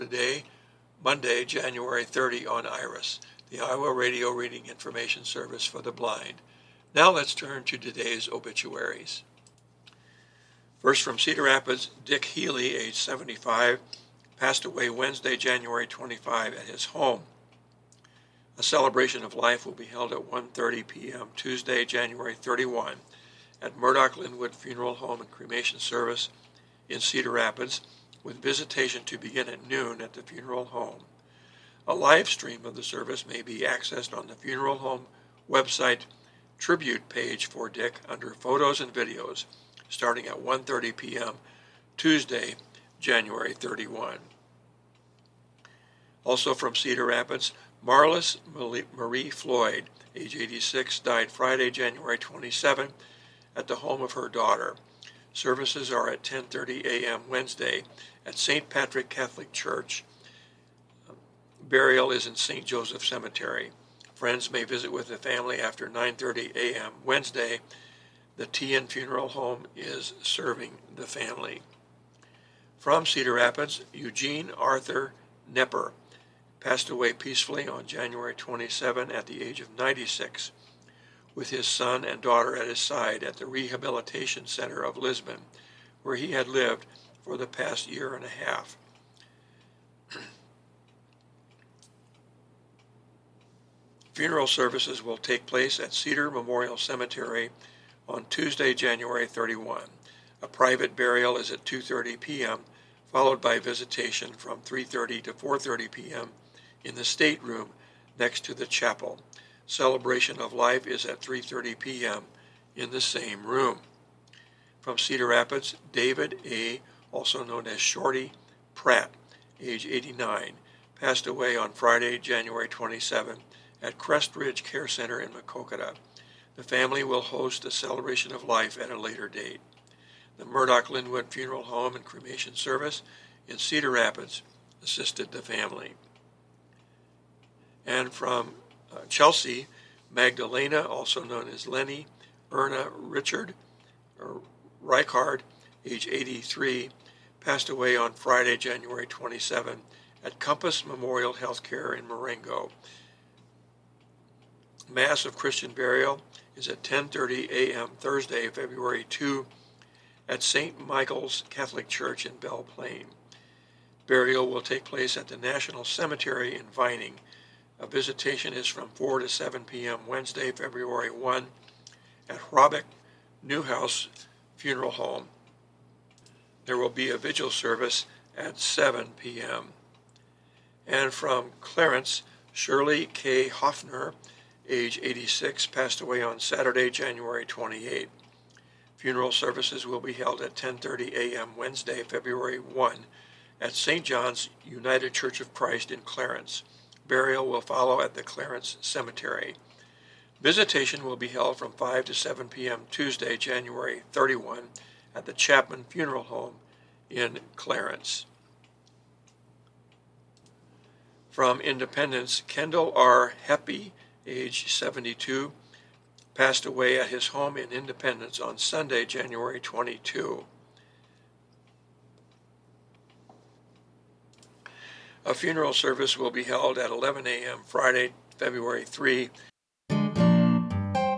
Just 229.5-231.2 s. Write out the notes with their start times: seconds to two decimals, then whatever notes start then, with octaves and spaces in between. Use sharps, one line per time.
229.90 D3 G#3
230.16 A#2 F3 A#3 D4
230.70 G2
230.95 C5 G5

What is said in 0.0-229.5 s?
today, Monday, January 30 on IRIS, the Iowa Radio Reading Information Service for the Blind. Now let's turn to today's obituaries. First from Cedar Rapids, Dick Healy, age 75, passed away Wednesday, January 25 at his home. A celebration of life will be held at 1:30 p.m. Tuesday, January 31 at Murdoch Linwood Funeral Home and Cremation Service in Cedar Rapids with visitation to begin at noon at the funeral home. A live stream of the service may be accessed on the funeral home website tribute page for Dick under photos and videos starting at 1.30 p.m. Tuesday, January 31. Also from Cedar Rapids, Marlis Marie Floyd, age 86, died Friday, January 27 at the home of her daughter. Services are at 10:30 a.m. Wednesday at St. Patrick Catholic Church. Burial is in St. Joseph Cemetery. Friends may visit with the family after 9:30 a.m. Wednesday. The Teahen Funeral Home is serving the family. From Cedar Rapids, Eugene Arthur Nepper passed away peacefully on January 27 at the age of 96 with his son and daughter at his side at the Rehabilitation Center of Lisbon, where he had lived for the past year and a half. Funeral services will take place at Cedar Memorial Cemetery on Tuesday, January 31. A private burial is at 2:30 p.m., followed by visitation from 3:30 to 4:30 p.m. in the stateroom next to the chapel. Celebration of Life is at 3:30 p.m. in the same room. From Cedar Rapids, David A., also known as Shorty Pratt, age 89, passed away on Friday, January 27 at Crest Ridge Care Center in Maquoketa. The family will host a celebration of life at a later date. The Murdoch Linwood Funeral Home and Cremation Service in Cedar Rapids assisted the family. And from uh, Chelsea, Magdalena, also known as Lenny, Erna Richard, or Reichard, age 83, passed away on Friday, January 27 at Compass Memorial Healthcare in Marengo. Mass of Christian burial is at 10:30 a.m. Thursday, February 2 at St. Michael's Catholic Church in Belle Plaine. Burial will take place at the National Cemetery in Vining. A visitation is from 4 to 7 p.m. Wednesday, February 1 at Hrobic Newhouse Funeral Home. There will be a vigil service at 7 p.m. And from Clarence, Shirley K. Hoffner age 86, passed away on Saturday, January 28. Funeral services will be held at 10:30 a.m. Wednesday, February 1 at St. John's United Church of Christ in Clarence. Burial will follow at the Clarence Cemetery. Visitation will be held from 5 to 7 p.m. Tuesday, January 31 at the Chapman Funeral Home in Clarence. From Independence, Kendall R. Heppy age 72, passed away at his home in Independence on Sunday, January 22. A funeral service will be held at 11 a.m. Friday, February 3